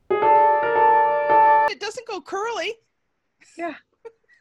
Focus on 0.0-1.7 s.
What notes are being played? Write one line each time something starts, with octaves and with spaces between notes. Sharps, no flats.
G#4
A4 D5
A#4
A4
A4